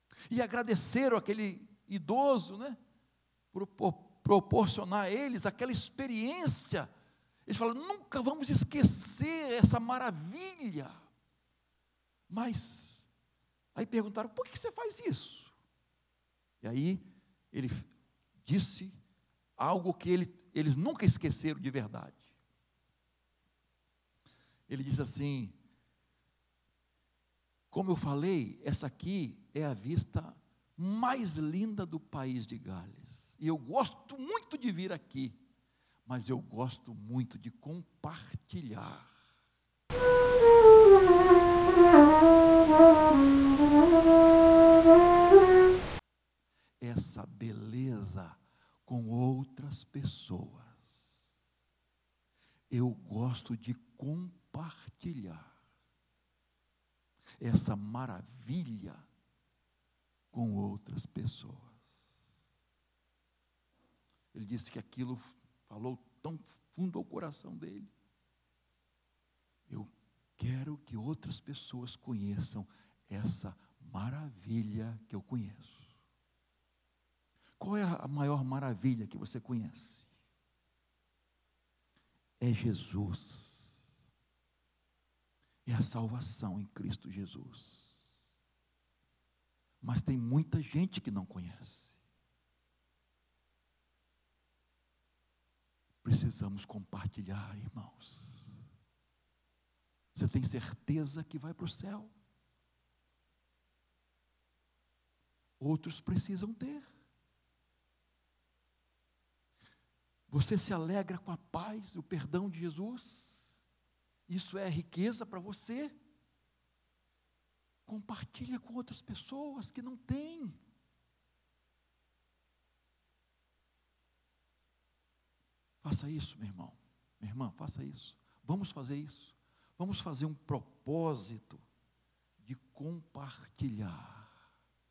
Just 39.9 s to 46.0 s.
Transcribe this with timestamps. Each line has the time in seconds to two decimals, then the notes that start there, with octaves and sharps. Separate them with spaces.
39.93 B4
40.39 A#4
40.62 A4
40.84 G4
40.96 F#4
41.07 F4
41.19 F#4
41.29 F4
41.67 F#4
41.75 F4
41.94 D4
42.07 D#4
42.21 E4
42.66 D#4
42.78 E4
42.90 D#4
43.12 C#4
43.57 D4
43.68 D4
43.80 E4
43.85 F4
43.91 E4
44.03 E4
44.83 E4
44.94 F4
45.31 G4
45.39 F#4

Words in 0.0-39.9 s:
E agradeceram aquele idoso, né? Por, por proporcionar a eles aquela experiência. Eles falaram: nunca vamos esquecer essa maravilha. Mas, aí perguntaram: por que você faz isso? E aí ele disse algo que ele, eles nunca esqueceram de verdade. Ele diz assim: Como eu falei, essa aqui é a vista mais linda do país de Gales. E eu gosto muito de vir aqui. mas eu gosto muito de compartilhar